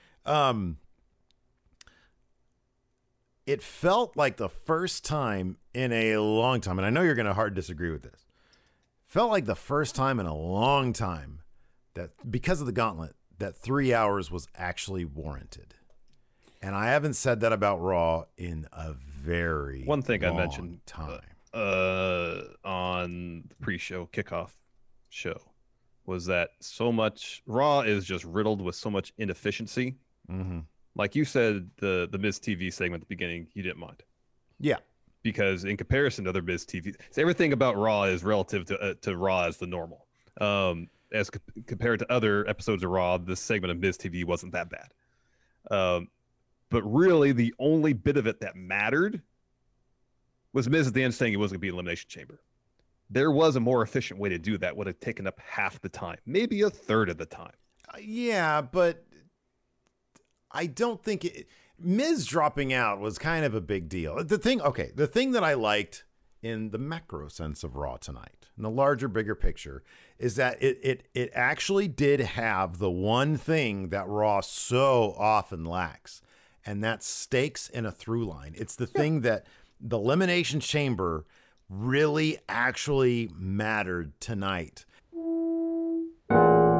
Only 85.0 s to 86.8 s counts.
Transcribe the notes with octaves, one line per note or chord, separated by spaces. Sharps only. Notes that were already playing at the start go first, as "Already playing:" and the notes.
E4
A1 A#2 G#4 F#5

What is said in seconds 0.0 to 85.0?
Um, it felt like the first time in a long time, and I know you're going to hard disagree with this. Felt like the first time in a long time that because of the gauntlet, that three hours was actually warranted. And I haven't said that about Raw in a very One thing I mentioned, time. uh, on the pre-show kickoff show was that so much Raw is just riddled with so much inefficiency. Mm-hmm. Like you said, the the Miz TV segment at the beginning, you didn't mind Yeah, because in comparison to other Miz TV, so everything about Raw is relative to uh, to Raw as the normal. Um, as co- compared to other episodes of Raw, this segment of Miz TV wasn't that bad. Um, but really, the only bit of it that mattered was Miz at the end saying it wasn't going to be Elimination Chamber. There was a more efficient way to do that. Would have taken up half the time, maybe a third of the time. Uh, yeah, but I don't think it, Miz dropping out was kind of a big deal. The thing, okay, the thing that I liked in the macro sense of Raw tonight, in the larger, bigger picture, is that it it it actually did have the one thing that Raw so often lacks, and that's stakes in a through line. It's the thing that the Elimination Chamber really actually mattered tonight.